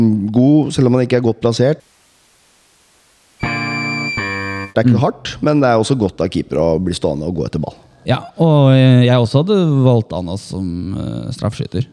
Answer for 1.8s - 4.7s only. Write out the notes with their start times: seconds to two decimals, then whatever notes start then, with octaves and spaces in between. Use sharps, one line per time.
3.43 A#2 D3 D7
4.17 G2